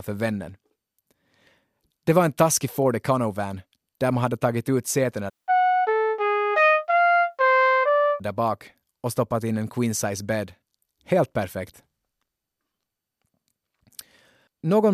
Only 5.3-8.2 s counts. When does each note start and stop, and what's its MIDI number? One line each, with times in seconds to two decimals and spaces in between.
5.49 5.85 78
5.87 6.14 69
6.19 6.55 68
6.56 6.77 75
6.89 7.25 77
7.40 7.85 72
7.85 8.14 74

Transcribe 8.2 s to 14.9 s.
där bak och stoppat in en queen size bed. Helt perfekt. Någon